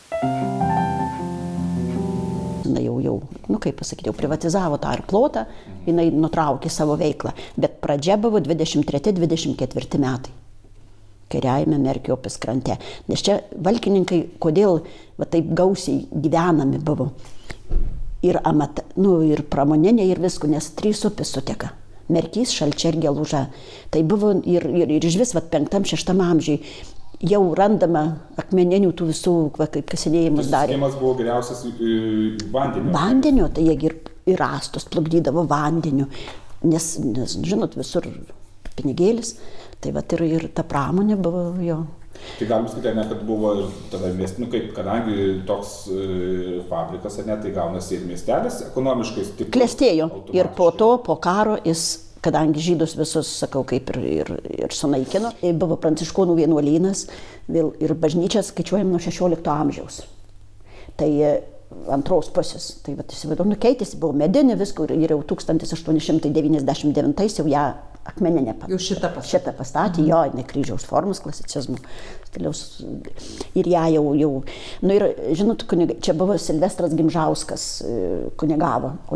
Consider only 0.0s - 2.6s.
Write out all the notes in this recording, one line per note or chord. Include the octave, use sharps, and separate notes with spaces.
E5
C3 F5
G3
E2 G5
A5
E2 G5
C3 A5
F3
F2
F2
B2
G3
C2
C2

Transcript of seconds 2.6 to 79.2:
jinai jau, jau, nu kaip pasakyti, jau privatizavo tą ir plotą, jinai nutraukė savo veiklą. Bet pradžia buvo 23-24 metai kairiajame Merkio upės krante. Nes čia valkininkai, kodėl va, taip gausiai gyvenami buvo. Ir, amat, nu, ir pramoninė, ir visko, nes trys upės suteka. Merkys, šalčia ir geluža. Tai buvo ir, ir, ir iš vis, va, penktam, šeštam amžiui jau randama akmeninių tų visų, va, kaip kasinėjimus darė. Skiemas buvo geriausias vandeniu. Vandenio, tai jie ir, ir rastus plukdydavo vandeniu, nes, nes, žinot, visur pinigėlis, tai va ir, ir ta pramonė buvo jo. Tai galim sakyti, ne, kad buvo ir tada miestas, nu kaip, kadangi toks e, fabrikas, ne, tai gaunasi ir miestelis ekonomiškai stiprus. Klestėjo ir po to, po karo jis, kadangi žydus visus, sakau, kaip ir, ir, ir sunaikino, ir buvo pranciškonų vienuolynas vėl ir bažnyčia skaičiuojam nuo 16 amžiaus. Tai e, antros pusės. Tai va, įsivaizduoju, nu keitėsi, buvo medinė viskur ir jau 1899 jau ją akmeninė pat. Jau šitą pastatė. Šitą pastatė, jo, jinai kryžiaus formos klasicizmų stiliaus. Ir ją jau, jau, nu ir, žinot, kuniga, čia buvo Silvestras Gimžauskas e, kunigavo, o